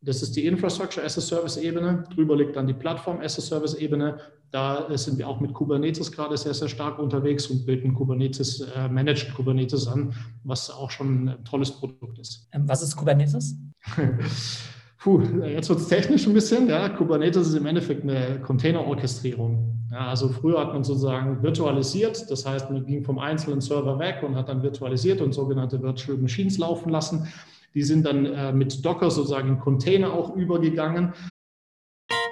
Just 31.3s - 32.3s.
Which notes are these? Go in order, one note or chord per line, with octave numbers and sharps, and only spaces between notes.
A#4 F5 B5 C6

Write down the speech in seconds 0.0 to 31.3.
Das ist die Infrastructure as a Service Ebene. Drüber liegt dann die Plattform as a Service Ebene. Da äh, sind wir auch mit Kubernetes gerade sehr, sehr stark unterwegs und bilden Kubernetes, äh, Managed Kubernetes an, was auch schon ein tolles Produkt ist. Ähm, was ist Kubernetes? Puh, jetzt wird es technisch ein bisschen. Ja. Kubernetes ist im Endeffekt eine Containerorchestrierung. Ja, also früher hat man sozusagen virtualisiert, das heißt, man ging vom einzelnen Server weg und hat dann virtualisiert und sogenannte Virtual Machines laufen lassen. Die sind dann äh, mit Docker sozusagen in Container auch übergegangen.